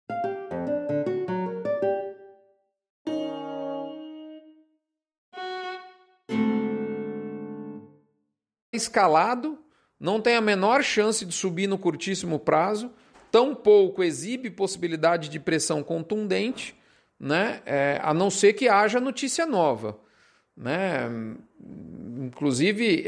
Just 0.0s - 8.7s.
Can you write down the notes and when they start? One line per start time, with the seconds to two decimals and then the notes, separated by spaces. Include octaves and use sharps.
0.10 F5
0.24 G4
0.51 F2
0.67 D4
0.89 D3
1.06 F#4
1.28 F#3
1.46 A#4
1.65 D5
1.82 G4
3.07 D#3 C#4 D#4
5.35 F#4
6.29 G#2 D3 A3 C4 F#4 A4